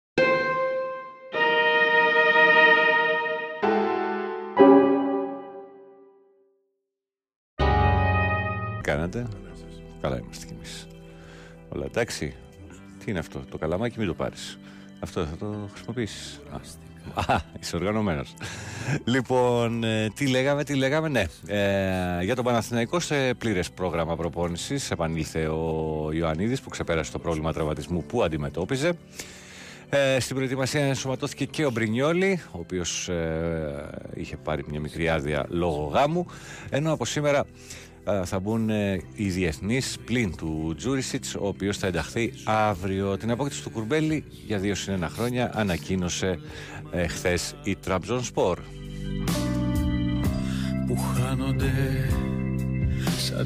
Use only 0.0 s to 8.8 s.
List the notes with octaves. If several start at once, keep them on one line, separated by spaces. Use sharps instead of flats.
C5
A#4 D#5
G#3 E4 F#4 G4 A4
C#4 G4 C#5 G#5 B5
C#2 F#2 A2 G3 G#3 D#5 F#5